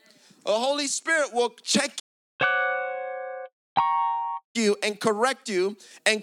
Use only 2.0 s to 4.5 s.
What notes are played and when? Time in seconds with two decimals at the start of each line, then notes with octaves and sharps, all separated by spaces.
2.41 C5 C#5 F#5 D6 F#6
3.77 G5 A#5 C#6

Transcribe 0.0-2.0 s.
The Holy Spirit will check